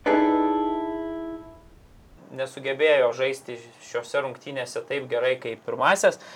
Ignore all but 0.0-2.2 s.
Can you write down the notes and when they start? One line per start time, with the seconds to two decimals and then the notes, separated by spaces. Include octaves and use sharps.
0.06 D#4 E4 G#4 A4 B4 D5